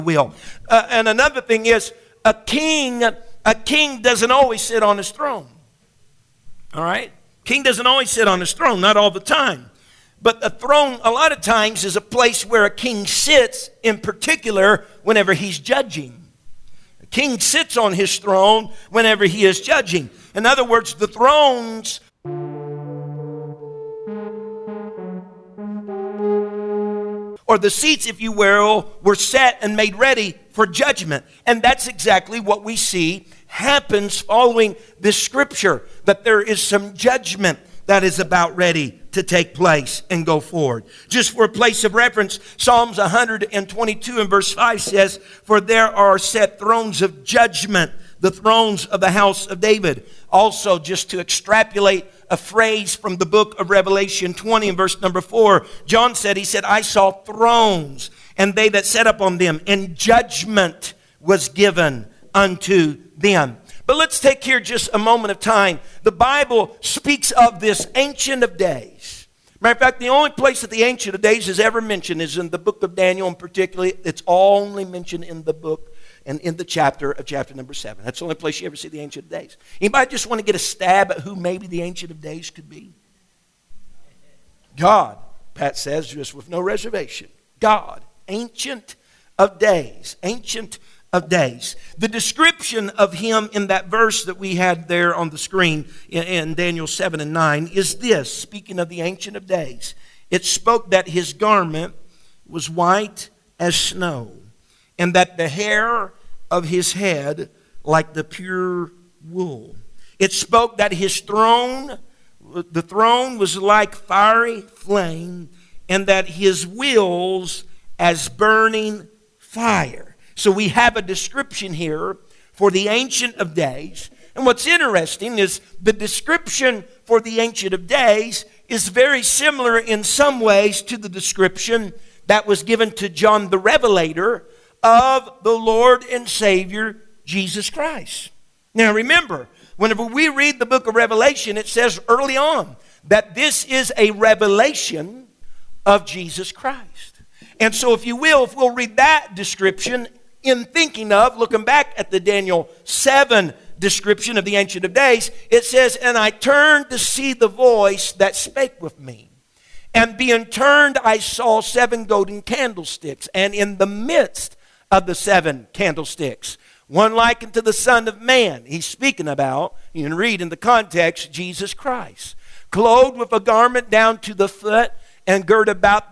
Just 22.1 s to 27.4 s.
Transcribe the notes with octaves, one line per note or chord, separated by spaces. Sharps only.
D3 F4
A4
B4
A#4
A4
G#3
G#3
F#3
G#3
G#3 G4
G#4
G#4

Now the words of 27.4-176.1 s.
or the seats, if you will, were set and made ready for judgment. And that's exactly what we see happens following this scripture that there is some judgment that is about ready to take place and go forward. Just for a place of reference, Psalms 122 and verse 5 says, For there are set thrones of judgment, the thrones of the house of David. Also, just to extrapolate a phrase from the book of Revelation 20 and verse number 4, John said, He said, I saw thrones, and they that sat upon them, and judgment was given unto them. But let's take here just a moment of time. The Bible speaks of this Ancient of Days. Matter of fact, the only place that the Ancient of Days is ever mentioned is in the book of Daniel, and particularly, it's only mentioned in the book and in the chapter of chapter number seven. That's the only place you ever see the Ancient of Days. Anybody just want to get a stab at who maybe the Ancient of Days could be? God, Pat says, just with no reservation. God, Ancient of Days. Ancient of days. The description of him in that verse that we had there on the screen in, in, Daniel 7 and 9 is this speaking of the Ancient of Days. It spoke that his garment was white as snow, and that the hair of his head like the pure wool. It spoke that his throne, the throne was like fiery flame, and that his wheels as burning fire. So we have a description here for the Ancient of Days. And what's interesting is the description for the Ancient of Days is very similar in some ways to the description that was given to John the Revelator of the Lord and Savior Jesus Christ. Now remember, whenever we read the book of Revelation, it says early on that this is a revelation of Jesus Christ. And so, if you will, if we'll read that description in thinking of, looking back at the Daniel 7 description of the Ancient of Days, it says, And I turned to see the voice that spake with me. And being turned, I saw seven golden candlesticks, and in the midst of the seven candlesticks, one like unto the Son of Man. He's speaking about, you can read in the context, Jesus Christ. Clothed with a garment down to the foot, and girt about